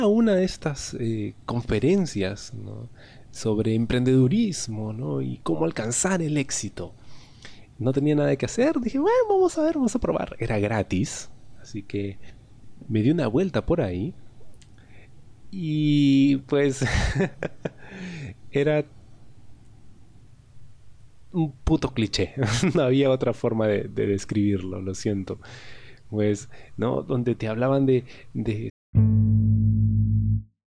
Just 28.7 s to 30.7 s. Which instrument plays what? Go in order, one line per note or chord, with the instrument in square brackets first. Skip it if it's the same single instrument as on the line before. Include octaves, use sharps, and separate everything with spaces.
[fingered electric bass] A1 G#2 A3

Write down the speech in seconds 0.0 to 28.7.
a una de estas eh, conferencias sobre emprendedurismo. Y cómo alcanzar el éxito. No tenía nada que hacer, dije, bueno, vamos a ver, vamos a probar. Era gratis, así que me di una vuelta por ahí. Y pues era un puto cliché. no había otra forma de, describirlo, lo siento. Pues, ¿no? Donde te hablaban de, de